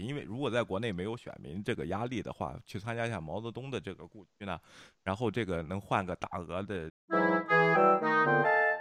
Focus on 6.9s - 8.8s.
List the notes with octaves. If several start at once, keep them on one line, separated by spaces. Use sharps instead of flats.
G#2 E3 F#3 E4
E3 G#4
E3 F#3 G3 G5 E6
D#3 A3 D#4
F2 A#2 D3 B3 C5 G5
A4 D#5 F5 G#5 A5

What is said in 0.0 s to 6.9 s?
因为如果在国内没有选民这个压力的话，去参加一下毛泽东的这个故居呢，然后这个能换个大额的。